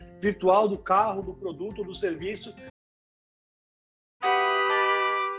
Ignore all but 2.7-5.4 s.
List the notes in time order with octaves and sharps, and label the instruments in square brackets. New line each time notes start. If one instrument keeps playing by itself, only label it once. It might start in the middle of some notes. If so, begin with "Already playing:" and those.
[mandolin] F#4 E5 [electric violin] G4 B4 [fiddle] B5 [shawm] D#6
[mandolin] D#5 A5 [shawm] D6